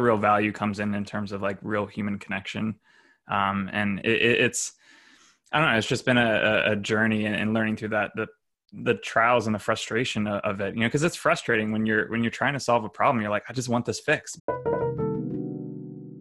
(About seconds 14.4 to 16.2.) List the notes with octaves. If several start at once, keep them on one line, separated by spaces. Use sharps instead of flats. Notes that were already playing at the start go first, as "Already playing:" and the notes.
C3 B4
D#3 G3 A#3 A#4
B4
C3 A#4
D#3 G3 A#3 A4
B3
D4 F#4